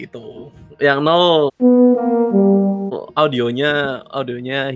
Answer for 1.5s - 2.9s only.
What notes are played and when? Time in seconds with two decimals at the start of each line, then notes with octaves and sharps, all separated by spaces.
1.61 B3
1.95 A#3
2.32 G3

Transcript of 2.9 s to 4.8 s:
audionya audionya